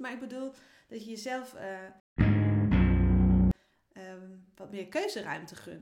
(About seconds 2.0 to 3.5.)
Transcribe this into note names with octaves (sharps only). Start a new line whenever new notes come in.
D2 G#2 G#3
B1 F#2 F3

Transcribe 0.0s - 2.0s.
Maar ik bedoel dat je jezelf